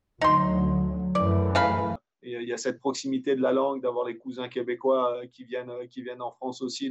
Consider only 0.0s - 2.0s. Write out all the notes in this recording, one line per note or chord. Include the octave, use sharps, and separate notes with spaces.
D2 F#3 D#4 C6
F#2 E3 A3 D5
C#3 F5 B5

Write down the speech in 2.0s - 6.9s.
il y a cette proximité de la langue, d'avoir les cousins québécois qui viennent, qui viennent en France aussi.